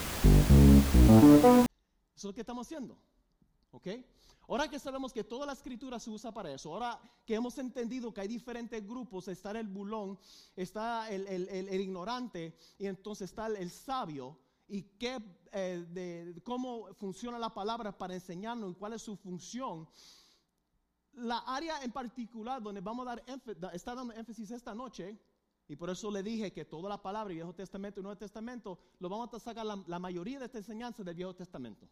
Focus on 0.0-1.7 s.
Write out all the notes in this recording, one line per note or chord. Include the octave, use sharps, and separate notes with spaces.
G1
C#2
B1
A2
D3
B3